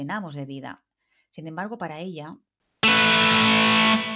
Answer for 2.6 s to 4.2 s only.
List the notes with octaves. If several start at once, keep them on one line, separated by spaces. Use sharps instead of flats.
A3 B4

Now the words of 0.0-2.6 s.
llenamos de vida. Sin embargo, para ella,